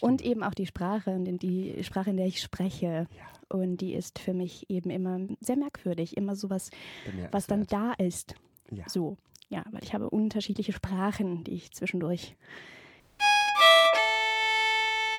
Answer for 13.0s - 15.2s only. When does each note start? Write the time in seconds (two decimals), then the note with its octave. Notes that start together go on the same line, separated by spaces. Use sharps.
13.21 G#5
13.56 E5 D6
13.95 A4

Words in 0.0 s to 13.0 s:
Und eben auch die Sprache und in die Sprache, in der ich spreche. Und die ist für mich eben immer sehr merkwürdig, immer sowas, was dann da ist. Ja. So, ja, weil ich habe unterschiedliche Sprachen, die ich zwischendurch